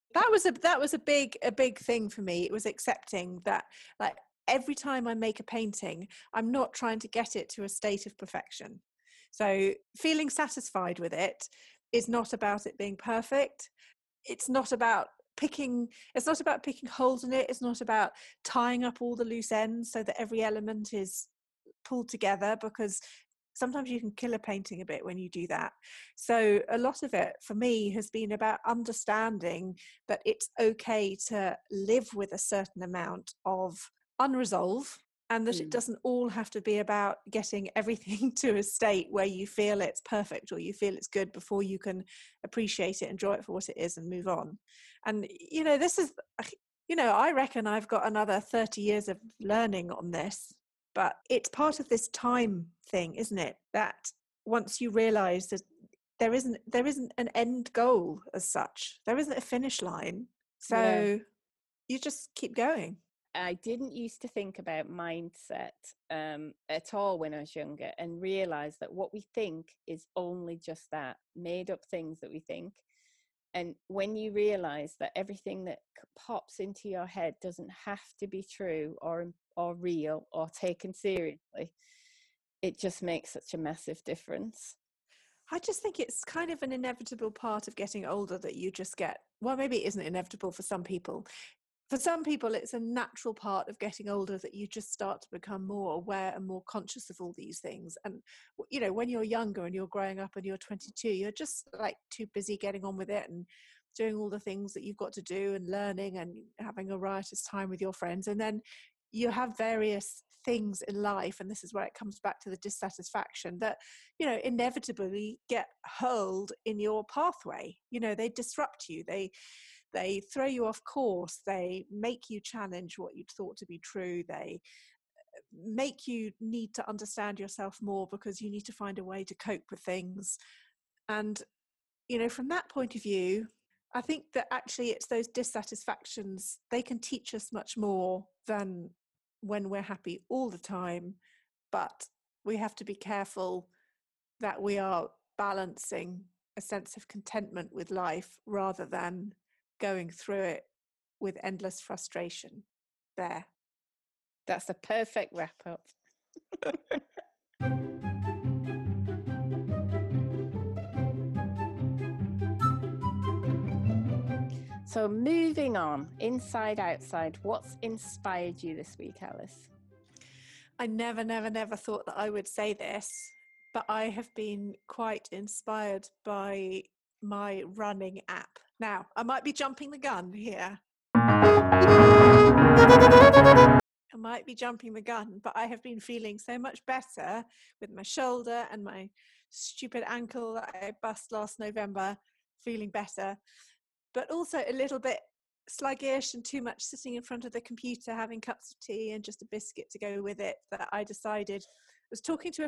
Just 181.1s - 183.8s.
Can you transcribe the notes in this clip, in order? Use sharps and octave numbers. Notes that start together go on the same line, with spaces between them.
A#2
G#2
F#2 G#4
F#2
F#2
F#4
G#1 G#2 G#4
A#1 A#2
B1 B2
B2
C#2 C#3
C#3
D#2 D#3
F2 A#4
B4
F#2
B4
F#2
B4
F#2 C#5
C#5
C#2 C#3
C#5
B1 B2
B4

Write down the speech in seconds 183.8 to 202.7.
I might be jumping the gun, but I have been feeling so much better with my shoulder and my stupid ankle that I bust last November, feeling better, but also a little bit sluggish and too much sitting in front of the computer having cups of tea and just a biscuit to go with it that I decided I was talking to a